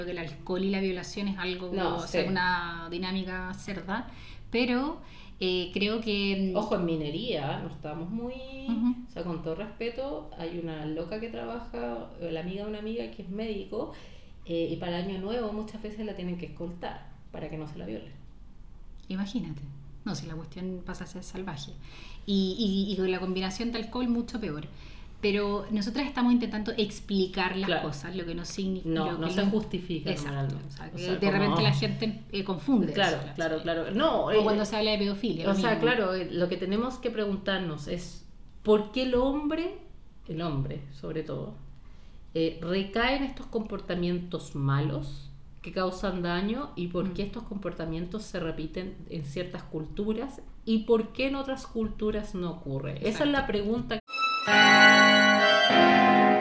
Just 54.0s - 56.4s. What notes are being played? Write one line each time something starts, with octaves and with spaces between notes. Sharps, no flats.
E6
G#3 C4 C#6 F#6 B6
E5 F5 G6
G#3 B3 C4 F4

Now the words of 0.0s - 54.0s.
que el alcohol y la violación es algo No, o sea, sí. una dinámica cerda, pero eh, creo que Ojo, en minería no estamos muy... Ujú. O sea, con todo respeto, hay una loca que trabaja, la amiga de una amiga que es médico, eh, y para el año nuevo muchas veces la tienen que escoltar para que no se la viole. Imagínate. No, si la cuestión pasa a ser salvaje. Y, y- y con la combinación de alcohol mucho peor. Pero nosotras estamos intentando explicar las Claro. cosas, lo que no significa. No, no se justifica Exacto. normalmente. O sea, O que sea, de repente la gente eh, confunde. Claro, eso, claro, claro. No, O eh, cuando se habla de pedofilia. O sea, mismo. claro, eh, lo que tenemos que preguntarnos es por qué el hombre, el hombre sobre todo, recae en estos comportamientos malos que causan daño y por Mm. qué estos comportamientos se repiten en ciertas culturas y por qué en otras culturas no ocurre. Esa es la pregunta